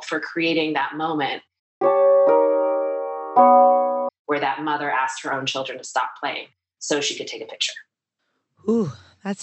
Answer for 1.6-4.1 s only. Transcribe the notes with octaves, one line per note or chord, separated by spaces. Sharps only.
G4 C#5 A5
D#4 A#4
B3 C#5